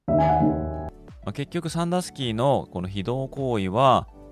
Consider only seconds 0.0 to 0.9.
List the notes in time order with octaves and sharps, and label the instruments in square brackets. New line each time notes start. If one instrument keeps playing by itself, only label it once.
[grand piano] D#2 D#3 E5
G#5
F#5
D#2 D#3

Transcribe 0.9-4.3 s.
まあ、結局サンダースキーのこの非道行為は、